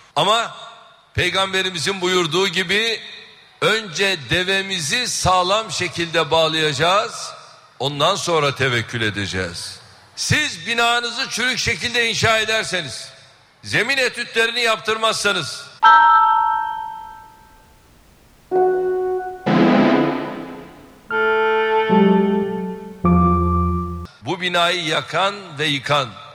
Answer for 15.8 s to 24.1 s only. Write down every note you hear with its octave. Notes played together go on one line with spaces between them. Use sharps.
A5 A#5 E6 G6 G7
F#4 F#5
D3 F3 G#3 B3 C4 E4
A3 F6
F#3 G#3 G4
E2 F3 D6